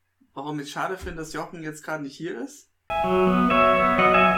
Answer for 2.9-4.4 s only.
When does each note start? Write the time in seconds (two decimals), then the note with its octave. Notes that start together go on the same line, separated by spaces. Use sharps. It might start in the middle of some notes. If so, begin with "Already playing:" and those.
Already playing: E5 G#5
3.04 F#3
3.27 B3
3.50 F#3 C#5 E5
3.75 B3
3.98 F#3 D#5 F#5
4.14 E5 G#5